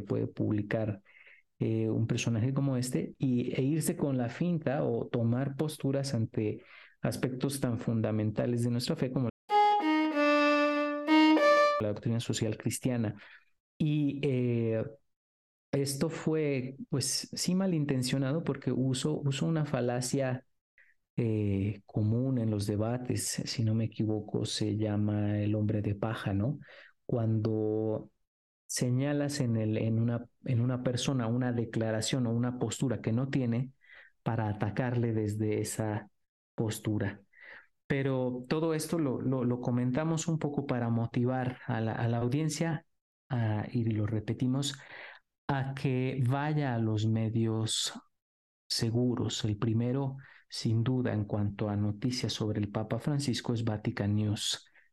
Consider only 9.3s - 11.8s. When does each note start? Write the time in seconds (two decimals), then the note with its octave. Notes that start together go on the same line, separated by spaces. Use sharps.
9.50 G#4
9.83 D#4
10.14 D4
11.09 D#4
11.40 D5